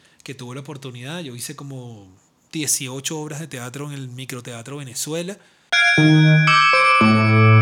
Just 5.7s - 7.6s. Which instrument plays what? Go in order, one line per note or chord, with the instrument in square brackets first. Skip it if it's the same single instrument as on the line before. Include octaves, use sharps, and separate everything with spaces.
[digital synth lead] F5 [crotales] F#6 G#6 D7
[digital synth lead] D#3
[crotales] D6 E6 C#7 [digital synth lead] G6
[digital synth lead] C5 [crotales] D7
[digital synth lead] A2 [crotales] D6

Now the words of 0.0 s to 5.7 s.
que tuve la oportunidad. Yo hice como 18 obras de teatro en el Microteatro Venezuela,